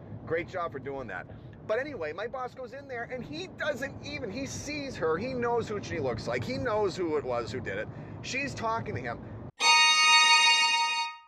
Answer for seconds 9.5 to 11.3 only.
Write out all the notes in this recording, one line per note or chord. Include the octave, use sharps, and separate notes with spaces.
A#5 D#6 A#6 C#7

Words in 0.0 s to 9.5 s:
Great job for doing that. But anyway, my boss goes in there and he doesn't even, he sees her. He knows who she looks like. He knows who it was who did it. She's talking to him.